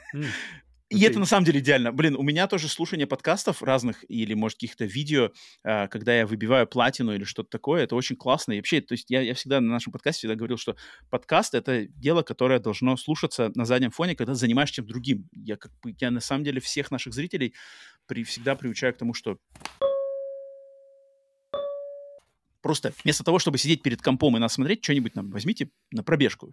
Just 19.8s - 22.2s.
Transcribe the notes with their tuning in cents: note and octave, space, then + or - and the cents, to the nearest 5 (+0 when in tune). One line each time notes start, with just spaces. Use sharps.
C#5 -20
C#5 +45